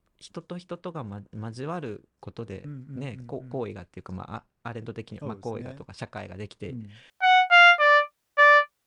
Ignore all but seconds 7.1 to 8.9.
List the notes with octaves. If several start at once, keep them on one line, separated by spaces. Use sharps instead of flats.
F#5
F5
D5
D5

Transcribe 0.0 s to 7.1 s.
人と人とが、ま、交わることでうんうんうんね、うん。こう行為がっていうか、まあ、あアレント的に、まあ、行為がとか社会ができてうん。